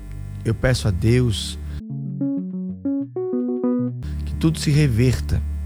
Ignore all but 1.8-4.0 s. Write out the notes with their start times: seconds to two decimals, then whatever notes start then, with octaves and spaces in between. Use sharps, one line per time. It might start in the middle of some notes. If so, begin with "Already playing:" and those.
Already playing: A3
1.90 C#3
2.06 F#3
2.21 C#4
2.37 F#3
2.53 F#3
2.69 F#2
2.85 C#4
3.00 B2
3.16 F#4
3.33 B3
3.48 F#4
3.64 B3
3.79 B2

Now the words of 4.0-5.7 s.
que tudo se reverta,